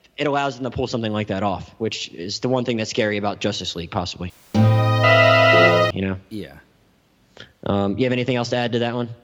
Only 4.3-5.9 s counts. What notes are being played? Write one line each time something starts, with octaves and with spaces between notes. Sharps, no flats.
A2 C4 D#5
B4 E5 F5
F2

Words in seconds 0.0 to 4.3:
it allows them to pull something like that off, which is the one thing that's scary about Justice League, possibly.